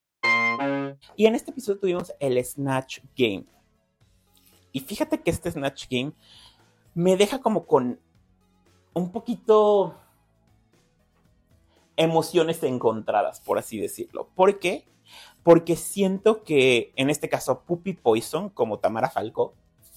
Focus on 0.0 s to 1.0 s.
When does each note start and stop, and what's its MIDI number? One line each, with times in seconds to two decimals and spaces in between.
0.24 0.52 46
0.24 0.52 84
0.58 0.86 49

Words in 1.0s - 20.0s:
Y en este episodio tuvimos el Snatch Game. Y fíjate que este Snatch Game me deja como con un poquito emociones encontradas, por así decirlo. ¿Por qué? Porque siento que en este caso Puppy Poison, como Tamara Falco,